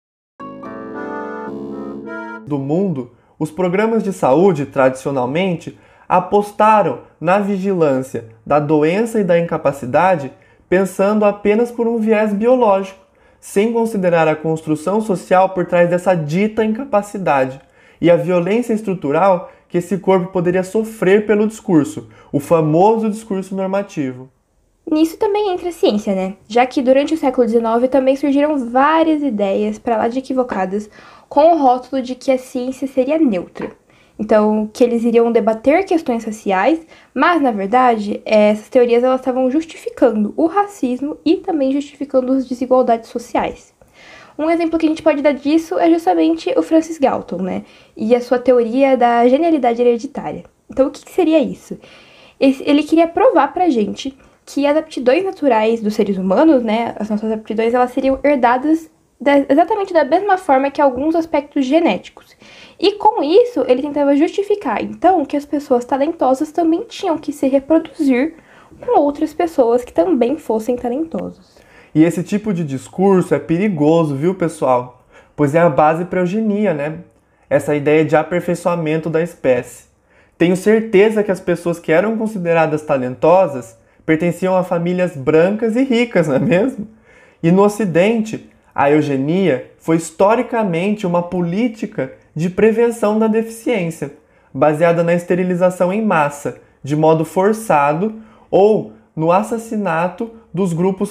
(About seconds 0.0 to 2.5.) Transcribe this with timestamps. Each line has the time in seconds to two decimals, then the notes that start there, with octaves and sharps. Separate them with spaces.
0.40 G#1 C#5
0.63 C2 A2 D6
0.93 G3 B3 D4
1.47 C#2
1.70 C#3 C4
2.05 E4 A#4